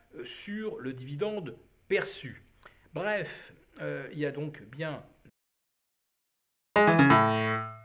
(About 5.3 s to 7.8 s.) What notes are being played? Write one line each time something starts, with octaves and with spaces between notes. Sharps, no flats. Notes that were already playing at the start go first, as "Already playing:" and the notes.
G#3
E3
C#3
A2